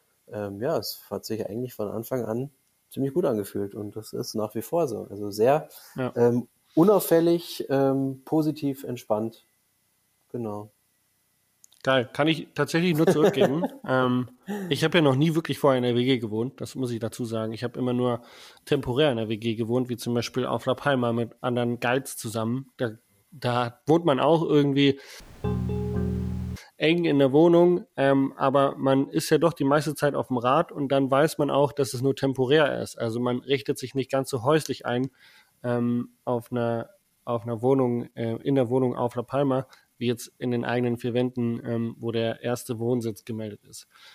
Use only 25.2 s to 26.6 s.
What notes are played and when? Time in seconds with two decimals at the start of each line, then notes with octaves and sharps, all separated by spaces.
25.44 E2 B2 F#3 G#4
25.69 G#4
25.94 E2 B2 F#3